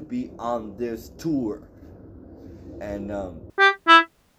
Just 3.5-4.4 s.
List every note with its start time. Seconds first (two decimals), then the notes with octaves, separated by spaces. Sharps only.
3.59 G4
3.88 E4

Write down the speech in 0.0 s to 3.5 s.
be on this tour. And um,